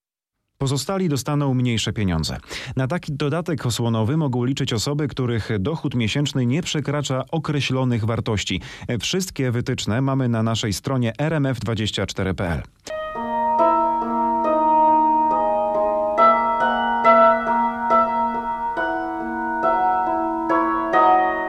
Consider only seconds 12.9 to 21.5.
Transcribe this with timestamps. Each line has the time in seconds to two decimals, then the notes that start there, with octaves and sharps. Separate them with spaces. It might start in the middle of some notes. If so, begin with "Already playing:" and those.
Already playing: D#5
13.15 A#3
13.59 E4 E5
14.01 A#3
14.44 D#4 D#5
14.88 D#4
15.31 G#3 D#5
15.74 G#3
16.18 A#3 E5
16.60 A#3 F#5
17.04 A#3 E5
17.47 A#3
17.90 A#3 E5
18.34 A#3
18.77 E4 F#5
19.20 A#3
19.63 F#3 E5
20.06 E4
20.49 E4 C#5
20.93 F#3 D#5